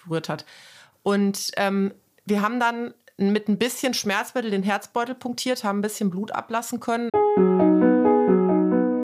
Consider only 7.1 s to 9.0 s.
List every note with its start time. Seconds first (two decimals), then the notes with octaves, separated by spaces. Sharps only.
7.14 G#4
7.37 F#3
7.59 D#4
7.81 B3
8.05 G#4
8.28 F#3
8.49 D#4
8.71 B3